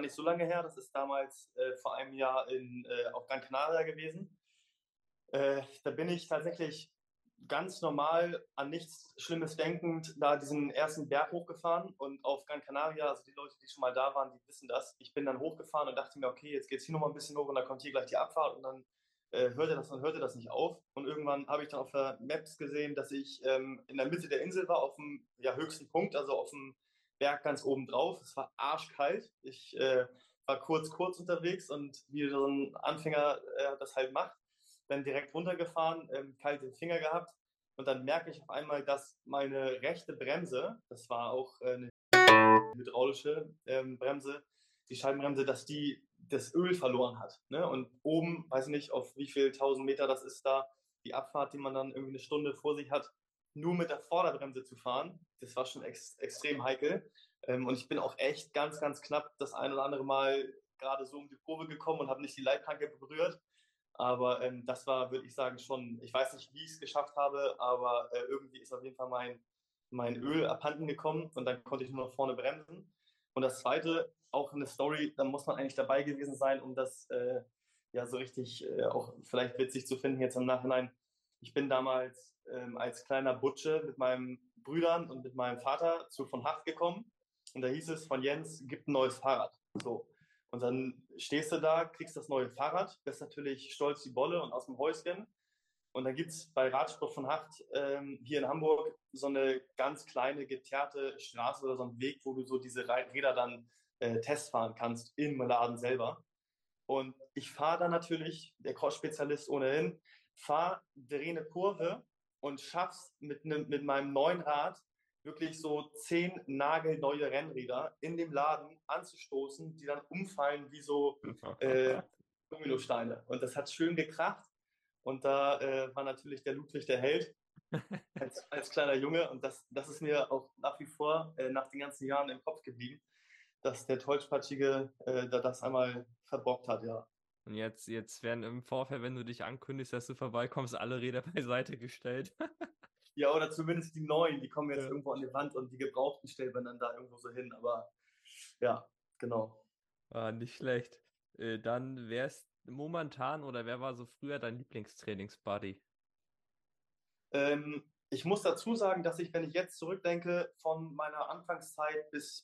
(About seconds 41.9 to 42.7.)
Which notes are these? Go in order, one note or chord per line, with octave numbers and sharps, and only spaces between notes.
F#4
A2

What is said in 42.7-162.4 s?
hydraulische ähm, Bremse, die Scheibenbremse, dass die das Öl verloren hat. Ne? Und oben, weiß nicht, auf wie viel tausend Meter das ist da, die Abfahrt, die man dann irgendwie eine Stunde vor sich hat, nur mit der Vorderbremse zu fahren, das war schon ex extrem heikel. Ähm, und ich bin auch echt ganz, ganz knapp das ein oder andere Mal gerade so um die Kurve gekommen und habe nicht die Leitplanke berührt. Aber ähm, das war, würde ich sagen, schon, ich weiß nicht, wie ich es geschafft habe, aber äh, irgendwie ist auf jeden Fall mein, mein Öl abhanden gekommen und dann konnte ich nur noch vorne bremsen. Und das zweite, auch eine Story, da muss man eigentlich dabei gewesen sein, um das äh, ja so richtig äh, auch vielleicht witzig zu finden jetzt im Nachhinein. Ich bin damals ähm, als kleiner Butsche mit meinen Brüdern und mit meinem Vater zu von Haft gekommen und da hieß es von Jens, gibt ein neues Fahrrad. So. Und dann stehst du da, kriegst das neue Fahrrad, bist natürlich stolz die Bolle und aus dem Häuschen. Und dann gibt es bei Radsport von Hacht ähm, hier in Hamburg so eine ganz kleine geteerte Straße oder so einen Weg, wo du so diese Räder dann äh, testfahren kannst im Laden selber. Und ich fahre da natürlich, der Cross-Spezialist ohnehin, fahre, drehe eine Kurve und schaff's mit, ne, mit meinem neuen Rad wirklich so zehn nagelneue Rennräder in dem Laden anzustoßen, die dann umfallen wie so äh, Dominosteine. Und das hat schön gekracht. Und da äh, war natürlich der Ludwig der Held als, als, kleiner Junge. Und das, das ist mir auch nach wie vor äh, nach den ganzen Jahren im Kopf geblieben, dass der Tollspatschige äh, da das einmal verbockt hat, ja. Und jetzt, jetzt werden im Vorfeld, wenn du dich ankündigst, dass du vorbeikommst, alle Räder beiseite gestellt. Ja, oder zumindest die neuen, die kommen jetzt ja. irgendwo an die Wand und die gebrauchten stellt man dann da irgendwo so hin. Aber ja, genau. Ah, nicht schlecht. Äh, dann wer ist momentan oder wer war so früher dein Lieblingstrainingsbuddy? Ähm, ich muss dazu sagen, dass ich, wenn ich jetzt zurückdenke, von meiner Anfangszeit bis,